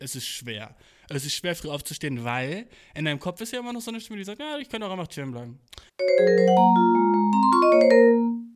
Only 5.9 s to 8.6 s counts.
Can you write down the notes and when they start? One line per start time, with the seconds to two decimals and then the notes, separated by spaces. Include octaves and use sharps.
5.99 F#4 C#5
6.08 C5
6.18 F#3 G#4
6.27 A#4
6.38 F#3 C5
6.48 F#5
6.57 A#3 A#5
6.76 F4
6.95 G#3
7.14 G#3
7.33 C4 A#5
7.43 C6
7.52 F4 C#6
7.62 D#5
7.72 A#3 C#5
7.81 C5
7.91 A#3 A#4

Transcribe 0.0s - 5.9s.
Es ist schwer. Es ist schwer, früh aufzustehen, weil in deinem Kopf ist ja immer noch so eine Stimme, die sagt, ja, ich kann doch einfach chillen bleiben.